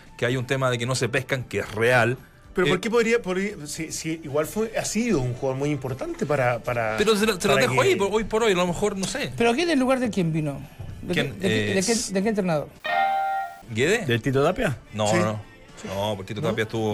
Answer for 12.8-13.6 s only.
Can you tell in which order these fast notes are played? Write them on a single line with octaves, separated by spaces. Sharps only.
D#5 F5 G5